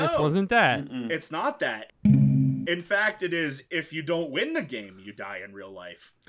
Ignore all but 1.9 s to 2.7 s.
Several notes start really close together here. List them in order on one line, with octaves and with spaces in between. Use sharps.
G#3 C#3 C4